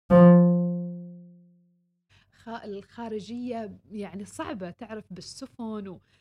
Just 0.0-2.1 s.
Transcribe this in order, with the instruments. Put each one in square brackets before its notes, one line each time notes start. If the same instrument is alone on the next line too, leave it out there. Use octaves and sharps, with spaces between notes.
[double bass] F3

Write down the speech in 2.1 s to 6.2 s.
خ... الخارجية يعني صعبة تعرف بالسفن و...